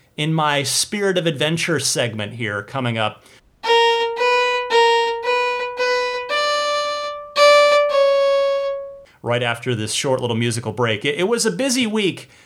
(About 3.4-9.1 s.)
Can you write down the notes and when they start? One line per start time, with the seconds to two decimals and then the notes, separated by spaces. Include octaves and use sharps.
3.64 A#4
4.17 B4
4.70 A#4
5.23 B4
5.77 B4
6.30 D5
7.36 D5
7.90 C#5